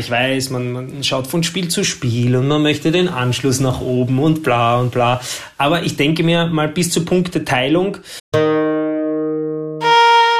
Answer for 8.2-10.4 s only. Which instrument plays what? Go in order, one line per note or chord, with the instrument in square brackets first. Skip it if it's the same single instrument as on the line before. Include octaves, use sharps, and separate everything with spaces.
[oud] D#3
[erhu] A#4